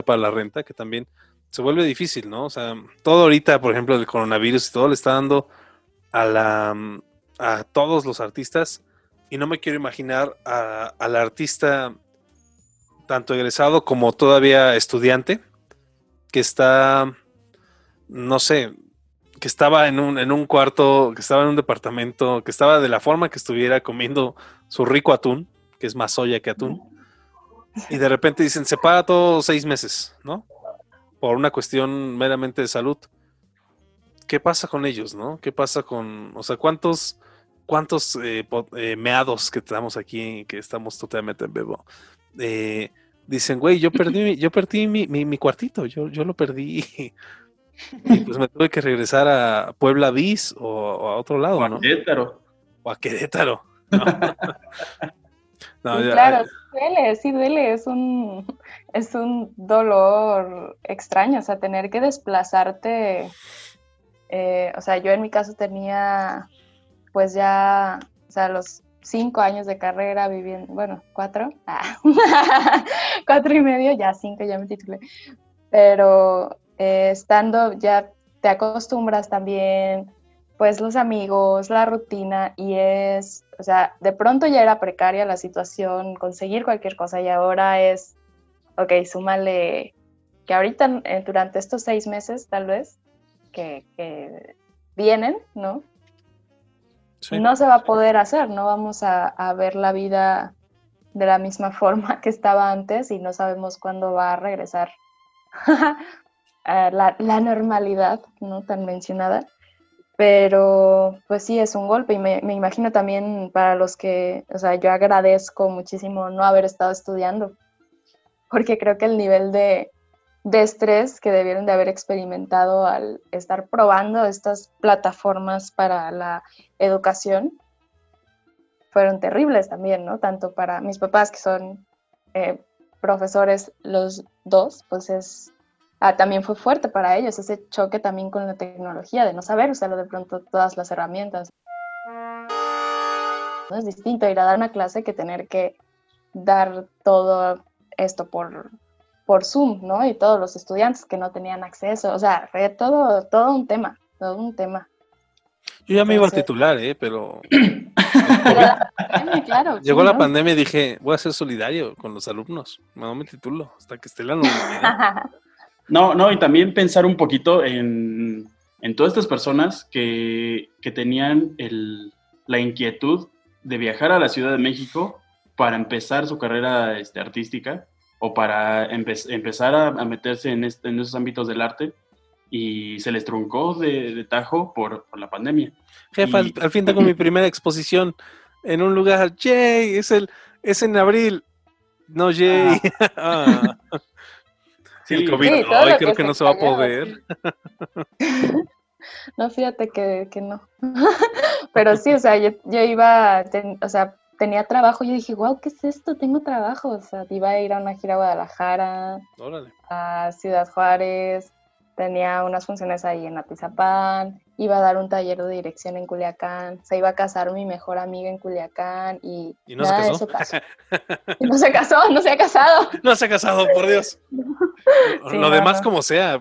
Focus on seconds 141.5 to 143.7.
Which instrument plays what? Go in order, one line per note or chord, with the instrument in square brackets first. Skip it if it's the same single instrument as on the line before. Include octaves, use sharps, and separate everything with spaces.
[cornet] F5
A#3
[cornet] D4 [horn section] G#4 A#4 F#5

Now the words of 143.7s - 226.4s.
¿no? Es distinto ir a dar una clase que tener que dar todo esto por, por Zoom, ¿no? Y todos los estudiantes que no tenían acceso, o sea, fue todo, todo un tema, todo un tema. Yo ya me iba a Entonces- titular, ¿eh? Pero Pero la pandemia, claro, llegó sí, la ¿no? pandemia y dije, voy a ser solidario con los alumnos. No me titulo hasta que esté la normalidad. No, no, y también pensar un poquito en, en todas estas personas que, que tenían el- la inquietud de viajar a la Ciudad de México para empezar su carrera este, artística o para empe- empezar a, a meterse en, este- en esos ámbitos del arte y se les truncó de, de tajo por, por la pandemia. Jefa, al, Y- al fin tengo mi primera exposición en un lugar. ¡Yay! Es, el, es en abril. No, Jay. Ah. Sí, el. COVID. Sí, Ay, creo que no se va a poder. No, fíjate que, que no. Pero sí, o sea, yo, yo iba, ten- o sea, tenía trabajo y yo dije, wow, ¿qué es esto? Tengo trabajo. O sea, iba a ir a una gira a Guadalajara, Órale. a Ciudad Juárez, tenía unas funciones ahí en Atizapán, iba a dar un taller de dirección en Culiacán, se iba a casar mi mejor amiga en Culiacán y, ¿Y no se de casó? eso pasó. Y no se casó, no se ha casado. No se ha casado, por Dios. Sí, Lo no, demás como sea,